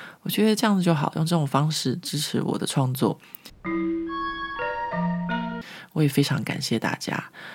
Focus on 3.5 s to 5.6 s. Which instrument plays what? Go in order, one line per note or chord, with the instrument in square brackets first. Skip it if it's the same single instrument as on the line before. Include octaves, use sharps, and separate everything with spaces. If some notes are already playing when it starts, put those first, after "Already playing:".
[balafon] F#3 E4
[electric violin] C#6 G#6
[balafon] B4 D5 [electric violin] A#5
[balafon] F3 D#5 E5
[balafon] A#3 E5 A#5 [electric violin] A#4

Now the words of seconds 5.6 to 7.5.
我也非常感谢大家。